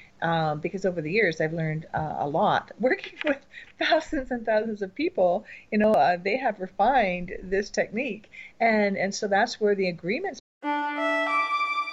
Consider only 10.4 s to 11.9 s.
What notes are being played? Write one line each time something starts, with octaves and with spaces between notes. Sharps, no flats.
D4
E5
D6